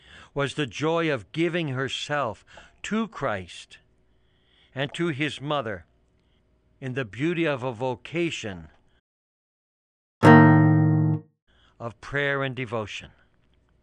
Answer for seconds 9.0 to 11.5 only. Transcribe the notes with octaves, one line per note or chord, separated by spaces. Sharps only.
A2 D#3 A#3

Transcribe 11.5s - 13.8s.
of prayer and devotion.